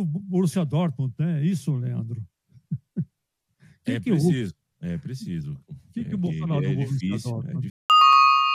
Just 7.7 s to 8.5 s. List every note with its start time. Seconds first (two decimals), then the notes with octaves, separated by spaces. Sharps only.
7.90 D#6
8.01 C#6
8.13 C#6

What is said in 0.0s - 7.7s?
Borussia Dortmund, né? É isso, Leandro? que é que preciso, eu... é preciso. O que, que eu vou falar é, do Borussia difícil, é Dortmund? É